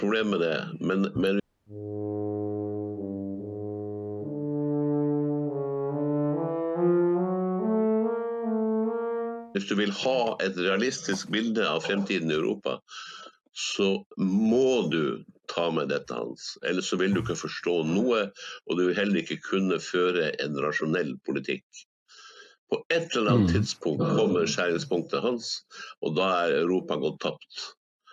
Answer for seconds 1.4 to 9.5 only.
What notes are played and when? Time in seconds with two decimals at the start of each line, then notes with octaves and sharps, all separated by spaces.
1.69 G#2
2.96 G2
3.38 G#2
4.22 D3
5.48 C#3
5.91 D3
6.33 E3
6.75 F3
7.17 F#3
7.60 A3
8.02 A#3
8.44 A3
8.85 A#3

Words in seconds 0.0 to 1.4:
problem med det, men, men